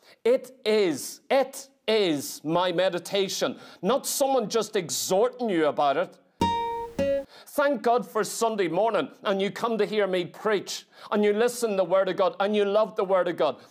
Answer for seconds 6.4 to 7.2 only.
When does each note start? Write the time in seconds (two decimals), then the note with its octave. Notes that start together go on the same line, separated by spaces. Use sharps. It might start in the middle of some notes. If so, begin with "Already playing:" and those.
6.41 A#4
6.99 C#4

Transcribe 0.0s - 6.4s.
It is, it is my meditation. Not someone just exhorting you about it.